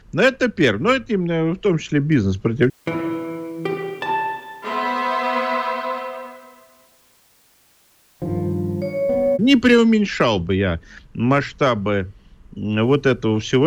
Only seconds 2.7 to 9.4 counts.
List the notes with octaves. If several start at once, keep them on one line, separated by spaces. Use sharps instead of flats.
E3
G4
A5
B3 C5 E5
G2 D#3 F3
C#5
B3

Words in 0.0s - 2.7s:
Но это первое. Но это именно в том числе бизнес против.